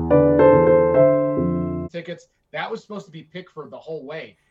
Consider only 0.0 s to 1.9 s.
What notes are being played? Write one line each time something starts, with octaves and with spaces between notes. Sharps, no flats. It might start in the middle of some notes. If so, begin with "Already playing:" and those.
Already playing: E2
D3 B4 D5
A4 C5
E2
A4 C5
D3 C5 E5
F2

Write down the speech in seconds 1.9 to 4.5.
tickets. That was supposed to be Pickford the whole way,